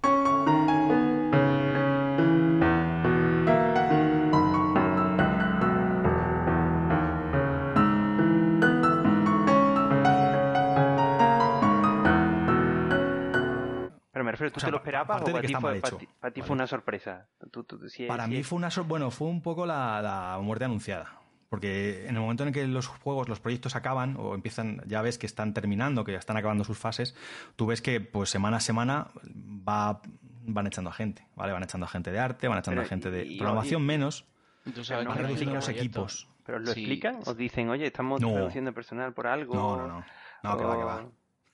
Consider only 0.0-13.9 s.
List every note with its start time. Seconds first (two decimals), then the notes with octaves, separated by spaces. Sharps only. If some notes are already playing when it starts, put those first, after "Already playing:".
0.04 C#4 C#6
0.25 C#6
0.46 D#3 A#5
0.68 G#5
0.90 B3
1.33 C#3
1.75 C#4
2.18 E3
2.61 E2
3.04 B2
3.47 A#3 E5
3.76 F#5
3.90 D#3
4.33 F#1 B5
4.54 C#6
4.76 F#2
4.97 E6
5.19 C#2 F#6
5.40 F#6
5.61 B2 E6
6.04 E1
6.47 E2
6.90 D#2
7.33 C#3
7.76 G#2 E6
8.18 E3
8.62 B3 F#6
8.83 E6
9.05 G#2
9.26 C#6
9.47 C#4 C#6
9.76 E6
9.90 C#3
10.05 F#5
10.33 C#4
10.55 F#5
10.76 C#3 G#5
10.98 A#5
11.19 A#3 A#5
11.40 B5
11.62 G#2 C#6
11.84 D#6
12.05 E2 F#6
12.48 B2 E6
12.90 C#4 F#6
13.34 B2 F#6